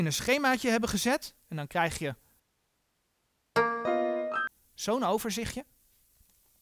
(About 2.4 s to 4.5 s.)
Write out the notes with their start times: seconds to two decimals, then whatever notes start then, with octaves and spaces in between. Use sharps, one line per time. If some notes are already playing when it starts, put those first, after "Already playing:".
3.56 A#3
3.85 B3 F4 D#5
4.32 D#6 E6 G6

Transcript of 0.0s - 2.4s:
in een schemaatje hebben gezet. En dan krijg je